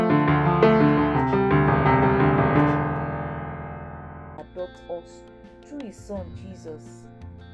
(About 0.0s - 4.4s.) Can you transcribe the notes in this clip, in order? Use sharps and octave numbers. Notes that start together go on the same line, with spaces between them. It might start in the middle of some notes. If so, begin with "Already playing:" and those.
Already playing: F3 A3
D3
D2
F3
A3
D3
D2
C3
G3
D2
E1
C3
G3
D2
E1
D3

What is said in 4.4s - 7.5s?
adopt us through His Son Jesus.